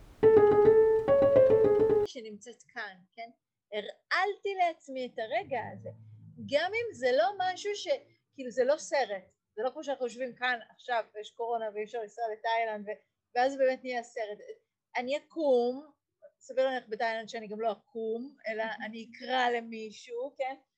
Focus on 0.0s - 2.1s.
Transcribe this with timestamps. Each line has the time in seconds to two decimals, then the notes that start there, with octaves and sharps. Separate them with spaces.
0.23 A4
0.37 G#4
0.51 G#4
0.65 A4
1.08 C#5
1.22 C#5
1.36 C5
1.50 A4
1.64 G#4
1.79 A4
1.89 G#4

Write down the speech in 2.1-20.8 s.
שנמצאת כאן, כן? הרעלתי לעצמי את הרגע הזה, גם אם זה לא משהו ש... כאילו זה לא סרט, זה לא כמו שאנחנו יושבים כאן עכשיו ויש קורונה ואי אפשר לנסוע לתאילנד ו... ואז באמת נהיה סרט. אני אקום, סביר להניח בתאילנד שאני גם לא אקום, אלא אני אקרא למישהו, כן?